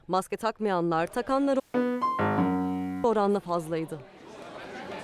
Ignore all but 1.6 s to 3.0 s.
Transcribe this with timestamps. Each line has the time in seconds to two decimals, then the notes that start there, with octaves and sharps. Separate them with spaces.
1.74 B3
2.02 C6
2.19 G#1
2.38 F#2